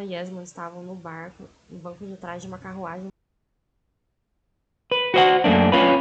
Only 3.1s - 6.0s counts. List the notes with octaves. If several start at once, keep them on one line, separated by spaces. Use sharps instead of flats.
B4
F#4 C5 F#5
F#2 A3 A#3 D4
C#4 F4 B4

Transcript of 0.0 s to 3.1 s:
e Esmond estavam no barco, no banco de trás de uma carruagem